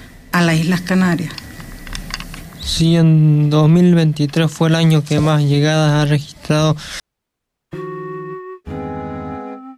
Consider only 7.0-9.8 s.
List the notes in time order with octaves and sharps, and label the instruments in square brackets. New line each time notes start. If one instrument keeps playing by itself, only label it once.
[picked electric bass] D#3 F3 [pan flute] F#4
[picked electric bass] E2 G2 D#3 [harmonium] G#3 B3 G#4 [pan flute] C4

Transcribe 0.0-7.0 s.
a las Islas Canarias? Sí, en 2023 fue el año que más llegadas ha registrado